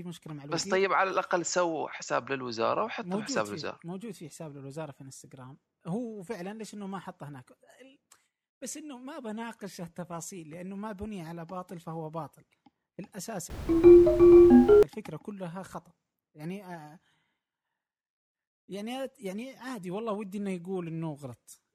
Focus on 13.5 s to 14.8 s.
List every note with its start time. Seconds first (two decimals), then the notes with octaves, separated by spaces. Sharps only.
13.69 E4
13.84 F4
14.06 D#5
14.20 F4
14.32 F4
14.50 B3
14.68 G#4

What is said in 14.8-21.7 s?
الفكرة كلها خطأ. يعني آه يعني يعني عادي والله ودي إنه يقول إنه غلط.